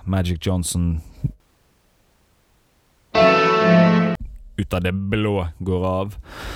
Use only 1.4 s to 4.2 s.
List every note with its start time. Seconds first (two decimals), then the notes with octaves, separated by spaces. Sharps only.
3.15 E3 F#3 A3 C#4 E5
3.57 G#2 F3 G#3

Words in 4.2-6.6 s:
ut av det blå går av.